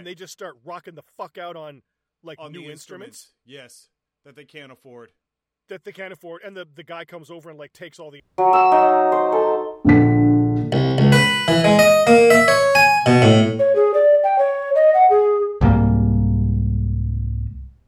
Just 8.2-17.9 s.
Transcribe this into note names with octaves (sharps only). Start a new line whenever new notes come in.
F#3
E6
D#4
C5
A4
A#1 D3 B6
C2
C#2
B4
E3
G#3
D#5
A#3
E5
C#5
G#5
B2
A2
C#5
G#4
D5
G5
C#5
D#5
F#5
G#4
C2 G#2 G3 A#3